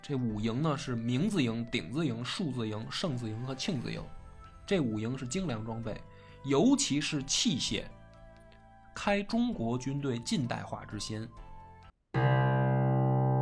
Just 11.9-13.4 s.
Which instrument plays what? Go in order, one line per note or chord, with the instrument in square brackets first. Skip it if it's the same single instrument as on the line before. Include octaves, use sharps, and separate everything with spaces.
[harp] C2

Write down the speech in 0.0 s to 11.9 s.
这五营呢是名字营、顶字营、数字营、胜字营和庆字营。这五营是精良装备，尤其是器械，开中国军队近代化之先。